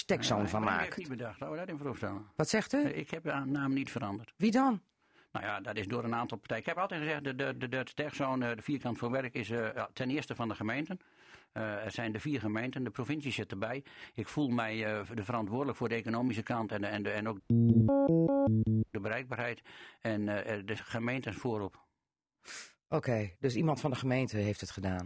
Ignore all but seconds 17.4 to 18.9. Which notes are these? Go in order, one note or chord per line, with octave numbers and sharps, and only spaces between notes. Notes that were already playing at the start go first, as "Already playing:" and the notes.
A#2
A2
C#4
E3
C#4
A2
A2